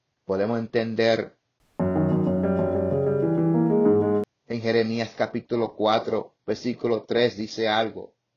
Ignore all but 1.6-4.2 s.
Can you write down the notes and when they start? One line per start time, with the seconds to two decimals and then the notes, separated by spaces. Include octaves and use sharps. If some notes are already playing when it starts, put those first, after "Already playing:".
1.80 F#2
1.96 D#3
2.11 F#2
2.27 F#2
2.43 G3
2.59 F#2
2.75 G3
2.91 C#3
3.06 G3
3.22 E3
3.38 E3
3.54 A#3
3.70 G#3
3.85 G#2
4.02 G#3